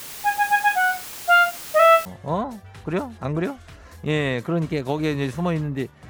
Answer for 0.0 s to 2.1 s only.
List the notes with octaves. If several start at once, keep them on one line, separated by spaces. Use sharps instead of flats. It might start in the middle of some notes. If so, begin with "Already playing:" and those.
G#5
G#5
G#5
G#5
F#5
F5
D#5
E5